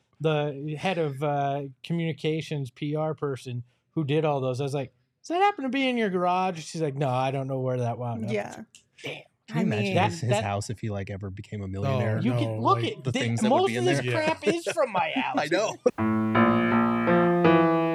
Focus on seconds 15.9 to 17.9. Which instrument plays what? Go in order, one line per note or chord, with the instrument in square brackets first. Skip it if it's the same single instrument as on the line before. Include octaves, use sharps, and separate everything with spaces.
[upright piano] A2
A#1
A#1
F3
E3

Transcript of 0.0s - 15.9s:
the head of uh, communications PR person who did all those. I was like, "Does that happen to be in your garage?" She's like, "No, I don't know where that wound up." yeah. Damn. Can you I imagine mean, that- his, his that- house if he like ever became a millionaire? Oh, you No, can look like at the thi- things that would most be of this there. crap is from my house. I know.